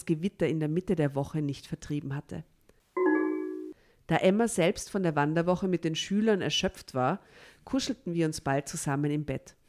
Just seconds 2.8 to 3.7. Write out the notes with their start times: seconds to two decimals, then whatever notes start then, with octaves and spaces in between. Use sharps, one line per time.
2.97 F#4
3.06 D#4
3.15 G#4